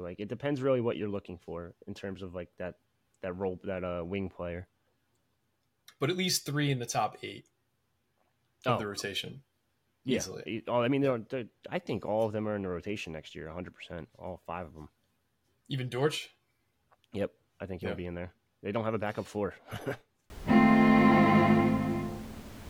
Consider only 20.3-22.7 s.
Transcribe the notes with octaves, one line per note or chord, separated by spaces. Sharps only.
G#2 D#3 A3 C4 F4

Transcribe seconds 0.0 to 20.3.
Like it depends really what you're looking for in terms of like that that role that uh wing player. But at least three in the top eight of Oh. the rotation. Yeah. Easily. Oh, I mean, they're, they're, I think all of them are in the rotation next year, 100. percent All five of them. Even Dortch? Yep, I think he'll Yeah. be in there. They don't have a backup four.